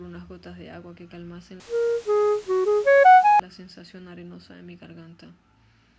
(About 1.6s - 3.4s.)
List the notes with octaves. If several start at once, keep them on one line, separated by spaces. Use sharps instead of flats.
A#4
G#4
F#4
G#4
C#5
F#5
G#5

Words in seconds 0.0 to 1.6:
unas gotas de agua que calmasen